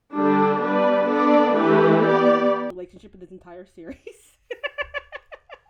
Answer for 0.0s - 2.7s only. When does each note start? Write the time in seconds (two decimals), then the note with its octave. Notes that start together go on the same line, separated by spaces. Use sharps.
0.13 D3 G3 D4 A4
0.60 G3 B3 D4 B4 D5
1.06 D3 B3 D4 A4 D5
1.52 E3 A3 G4 B4
1.99 B3 G4 D5